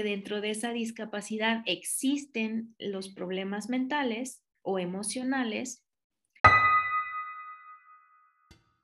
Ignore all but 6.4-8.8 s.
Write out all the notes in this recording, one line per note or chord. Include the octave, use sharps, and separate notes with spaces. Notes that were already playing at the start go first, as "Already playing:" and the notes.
D#6 B6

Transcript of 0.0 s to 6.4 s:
dentro de esa discapacidad existen los problemas mentales o emocionales,